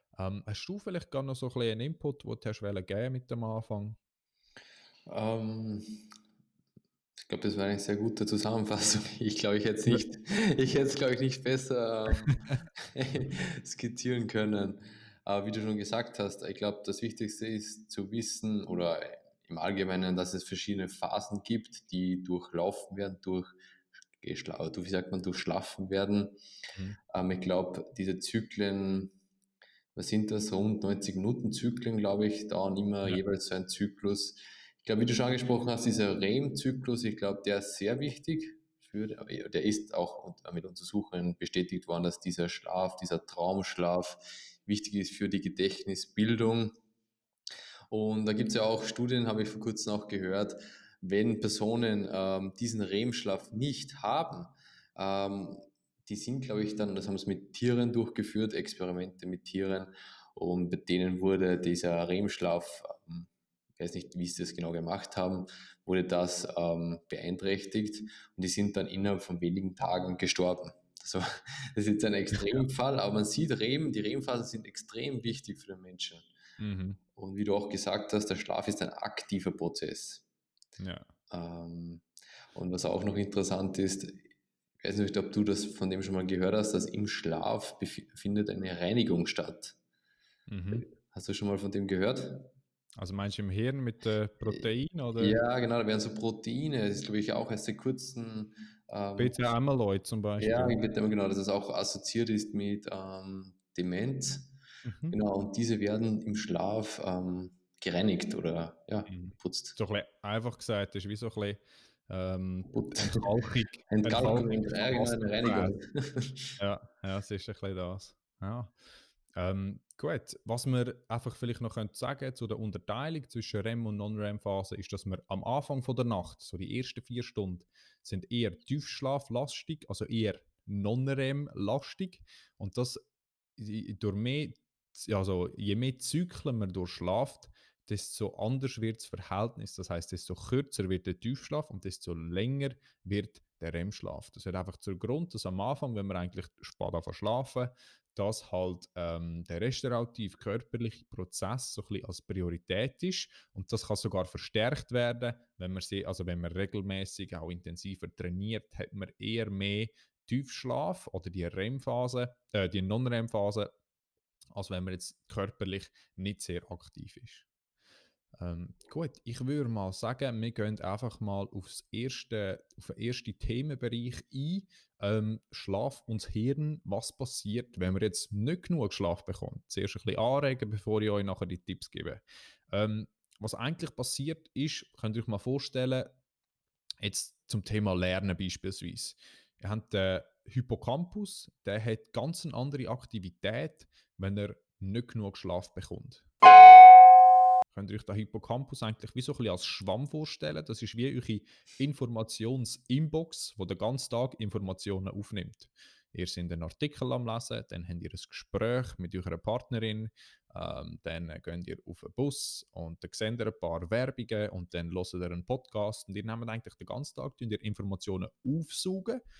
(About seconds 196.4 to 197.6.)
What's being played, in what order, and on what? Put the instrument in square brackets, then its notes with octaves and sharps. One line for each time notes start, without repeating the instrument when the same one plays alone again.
[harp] C5 F#5 G#5 C6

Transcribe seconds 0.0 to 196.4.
Ähm, hast du vielleicht gar noch so ein bisschen einen Input, den du hast geben mit dem Anfang? Ähm, ich glaube, das war eine sehr gute Zusammenfassung. Ich glaube, ich hätte es nicht, ich hätte glaube ich, nicht besser ähm, skizzieren können. Aber wie du schon gesagt hast, ich glaube, das Wichtigste ist zu wissen oder im Allgemeinen, dass es verschiedene Phasen gibt, die durchlaufen werden, durch, wie sagt man, durchschlafen werden. Mhm. Ähm, ich glaube, diese Zyklen was sind das, rund 90 Minuten Zyklen, glaube ich, dauern immer ja. jeweils so ein Zyklus. Ich glaube, wie du schon angesprochen hast, dieser REM-Zyklus, ich glaube, der ist sehr wichtig. Für, der ist auch mit Untersuchungen bestätigt worden, dass dieser Schlaf, dieser Traumschlaf wichtig ist für die Gedächtnisbildung. Und da gibt es ja auch Studien, habe ich vor kurzem auch gehört, wenn Personen ähm, diesen REM-Schlaf nicht haben, ähm, die sind, glaube ich, dann, das haben sie mit Tieren durchgeführt, Experimente mit Tieren, und bei denen wurde dieser REM-Schlaf, ähm, ich weiß nicht, wie sie das genau gemacht haben, wurde das ähm, beeinträchtigt und die sind dann innerhalb von wenigen Tagen gestorben. Also, das ist jetzt ein Extremfall, aber man sieht, REM, die REM-Phasen sind extrem wichtig für den Menschen. Mhm. Und wie du auch gesagt hast, der Schlaf ist ein aktiver Prozess. Ja. Ähm, und was auch noch interessant ist, ich weiß nicht, ob du das von dem schon mal gehört hast, dass im Schlaf findet eine Reinigung statt. Mhm. Hast du schon mal von dem gehört? Also meinst du im Hirn mit äh, Protein? Oder? Ja, genau, da werden so Proteine, das ist glaube ich auch erst seit kurzem. Ähm, Beta-Amyloid zum Beispiel. Ja, genau, dass es auch assoziiert ist mit ähm, Demenz. Mhm. Genau, und diese werden im Schlaf ähm, gereinigt oder ja, mhm. putzt. So ein bisschen einfach gesagt, das ist wie so ein bisschen ähm, Entkalkung. Entkalkung, ja, genau, Reinigung. ja, ja, es ist ein bisschen das. Ja. Ähm, gut, was wir einfach vielleicht noch können sagen zu der Unterteilung zwischen REM und Non-REM-Phase ist, dass wir am Anfang von der Nacht, so die ersten vier Stunden, sind eher tiefschlaflastig, also eher Non-REM-lastig und das durch mehr, also je mehr Zyklen man durchschlaft, desto anders wird das Verhältnis. Das heißt, desto kürzer wird der Tiefschlaf und desto länger wird der REM-Schlaf. Das hat einfach zur Grund, dass am Anfang, wenn wir eigentlich spät schlafen, dass halt ähm, der restaurativ körperliche Prozess so ein bisschen als Priorität ist und das kann sogar verstärkt werden, wenn man sie, also wenn man regelmäßig auch intensiver trainiert, hat man eher mehr Tiefschlaf oder die REM-Phase, äh, die Non-REM-Phase, als wenn man jetzt körperlich nicht sehr aktiv ist. Ähm, gut, ich würde mal sagen, wir gehen einfach mal aufs erste, auf den ersten Themenbereich ein. Ähm, Schlaf und das Hirn, was passiert, wenn man jetzt nicht genug Schlaf bekommt? Zuerst ein bisschen anregen, bevor ich euch nachher die Tipps gebe. Ähm, was eigentlich passiert ist, könnt ihr euch mal vorstellen, jetzt zum Thema Lernen beispielsweise. Ihr habt den Hippocampus, der hat ganz eine andere Aktivität, wenn er nicht genug Schlaf bekommt.